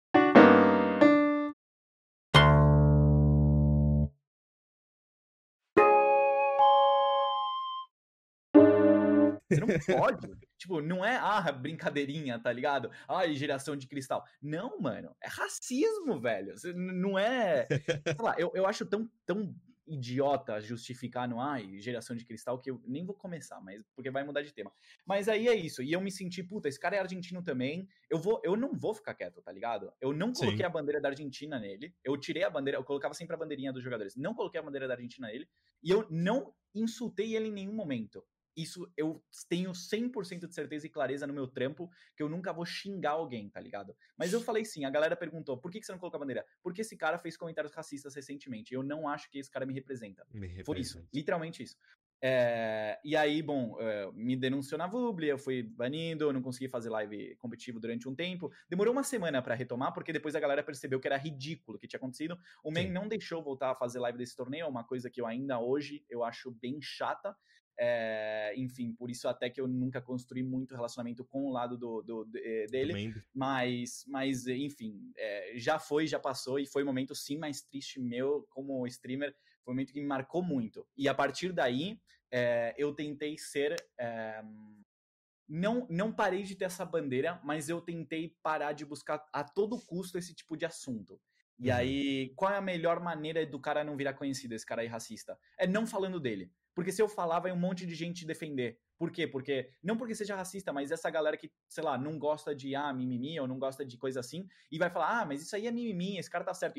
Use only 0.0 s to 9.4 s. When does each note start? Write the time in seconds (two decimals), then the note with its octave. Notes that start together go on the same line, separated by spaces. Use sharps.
0.14 D4 F#4
0.35 G2 A#3 B3 C#4 D#4
1.01 D4
2.34 D2 C6
5.77 F4 G#4 C#5 G#5
6.59 G#5 C6
8.54 G#2 G#3 D4